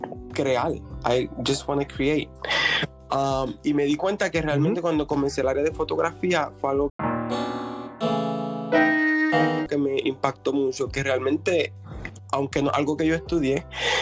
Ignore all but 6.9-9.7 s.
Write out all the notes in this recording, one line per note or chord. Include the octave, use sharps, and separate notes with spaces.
D#2 A#2
B2 C#4 D4
C#3 E3 A3
D#4 B4 E5 G5
E2 D#3 E3 F5